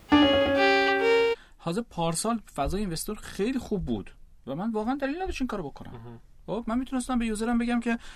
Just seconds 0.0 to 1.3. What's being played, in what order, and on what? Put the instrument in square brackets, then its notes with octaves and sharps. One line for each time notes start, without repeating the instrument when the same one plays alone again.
[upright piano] D4 [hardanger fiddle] G#4
[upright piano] C#4
C#4
C#4
[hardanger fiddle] G4
A#4